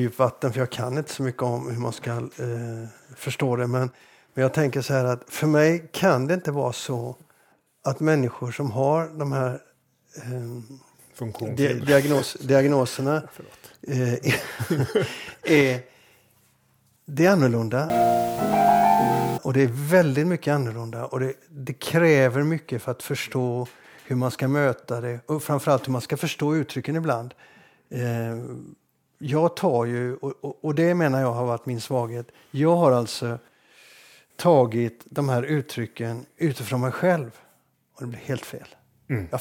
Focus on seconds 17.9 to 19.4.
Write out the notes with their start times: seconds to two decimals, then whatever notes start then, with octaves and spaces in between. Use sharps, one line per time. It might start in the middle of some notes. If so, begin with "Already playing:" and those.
Already playing: A#2 F3 A#3 D#5 F5
18.38 D#3 G#3 B3 E5 F#5
18.53 F5 G5
18.68 F#5 G#5
18.83 G5 A5
18.98 C3 F3 A#3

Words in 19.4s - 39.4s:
och det är väldigt mycket annorlunda och det, det kräver mycket för att förstå hur man ska möta det och framförallt hur man ska förstå uttrycken ibland. Eh, jag tar ju, och, och, och det menar jag har varit min svaghet, jag har alltså tagit de här uttrycken utifrån mig själv och det blir helt fel. Jag